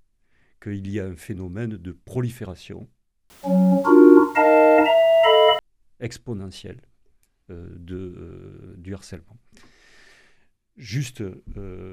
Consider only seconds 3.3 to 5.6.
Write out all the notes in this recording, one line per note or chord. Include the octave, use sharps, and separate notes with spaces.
F#3 C#4
D4 D#4 F4 F#4 A#4
D#4 A#4 D#5 F5 A5
E5 A#5
A4 D#5 F5 B5